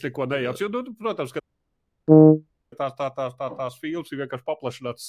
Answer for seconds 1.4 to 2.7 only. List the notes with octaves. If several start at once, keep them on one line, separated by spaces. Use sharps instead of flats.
D#3